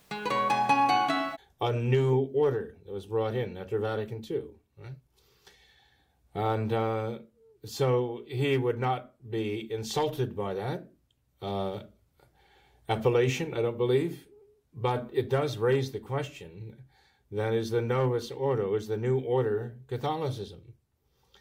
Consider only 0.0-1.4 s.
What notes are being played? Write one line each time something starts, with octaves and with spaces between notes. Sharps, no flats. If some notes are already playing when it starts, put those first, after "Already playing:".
G#3
B4
B2 C#5
B2 G#5
C#4 G#5
A2 F#5
C#4 E5